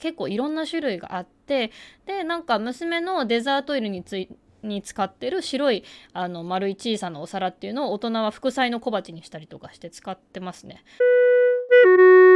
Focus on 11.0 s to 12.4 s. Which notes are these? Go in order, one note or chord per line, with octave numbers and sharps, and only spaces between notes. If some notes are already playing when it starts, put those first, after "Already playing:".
Already playing: B4
B4
F#4
F#4